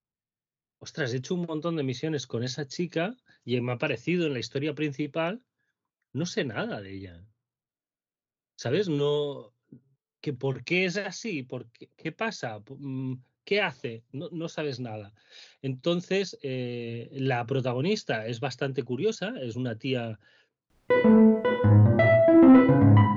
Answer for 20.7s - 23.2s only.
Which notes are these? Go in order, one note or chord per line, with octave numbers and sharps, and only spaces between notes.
B4
A3
B4
G#2
A#2
E5
E4
C4
B4
C#3
G#2
B5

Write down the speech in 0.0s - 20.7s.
Ostras, he hecho un montón de misiones con esa chica y me ha parecido en la historia principal, no sé nada de ella. ¿Sabes? No. Que ¿Por qué es así? ¿Por qué, pasa? Mm, ¿Qué hace? No, no sabes nada. Entonces, eh, la protagonista es bastante curiosa, es una tía